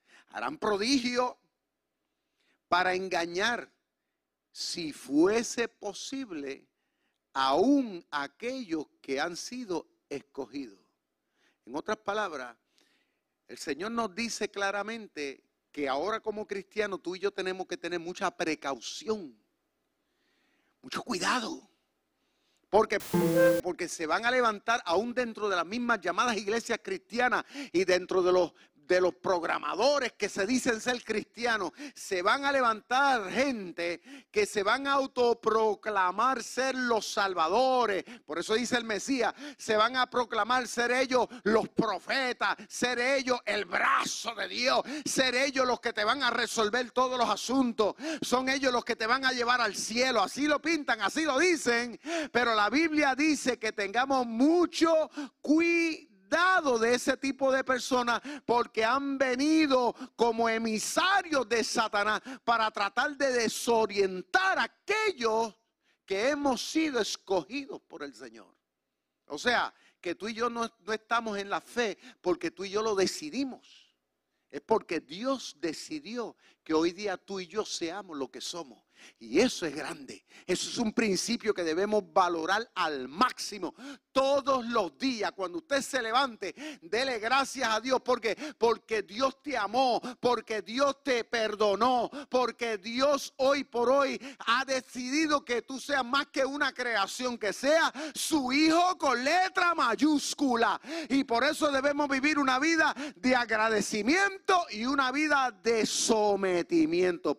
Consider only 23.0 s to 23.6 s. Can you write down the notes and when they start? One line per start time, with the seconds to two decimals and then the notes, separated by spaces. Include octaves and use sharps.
23.14 F3
23.20 E3
23.34 C5